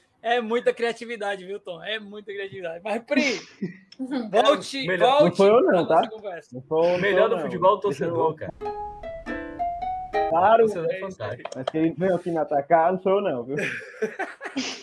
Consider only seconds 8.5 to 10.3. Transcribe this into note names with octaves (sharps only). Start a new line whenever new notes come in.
G#4 G#5
E5
D4 E4 B4 C5
F5
F#5
E4 G#4 D#5 G5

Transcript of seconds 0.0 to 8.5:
É muita criatividade, viu, Tom? É muita criatividade. Mas, Pri, volte, melhor, volte. Não foi eu, não, tá? Não foi, o melhor do futebol do torcedor, cara.